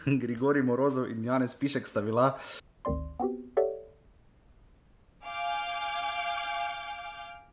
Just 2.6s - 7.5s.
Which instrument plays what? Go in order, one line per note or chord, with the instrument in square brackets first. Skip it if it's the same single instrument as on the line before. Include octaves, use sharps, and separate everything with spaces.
[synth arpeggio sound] G#1 D2 D#3 C4 D5 C6
B3 C4 F#4 G4
G4 A4 C#5 D5 E5 F#5
[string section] F5 G#5 D6 F6 G6